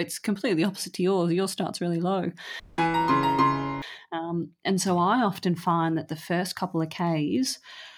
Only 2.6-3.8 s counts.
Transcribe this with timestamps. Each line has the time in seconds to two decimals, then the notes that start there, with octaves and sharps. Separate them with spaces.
2.78 E3 G#5
2.94 A#5
3.08 C#3 C6
3.23 A#5
3.39 C#3 C6